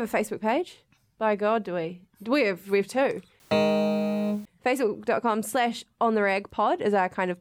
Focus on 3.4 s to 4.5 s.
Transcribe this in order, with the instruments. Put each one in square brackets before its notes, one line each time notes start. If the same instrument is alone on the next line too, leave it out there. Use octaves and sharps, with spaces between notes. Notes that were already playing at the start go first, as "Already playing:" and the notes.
[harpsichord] D#3 [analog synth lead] G#3